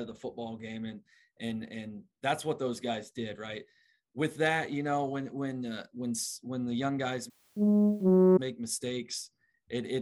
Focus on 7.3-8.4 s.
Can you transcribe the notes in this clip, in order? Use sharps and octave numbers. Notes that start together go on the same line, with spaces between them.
G#3
F#3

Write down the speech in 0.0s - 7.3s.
of the football game. And, and, and that's what those guys did, right? With that, you know, when, when, uh, when, when the young guys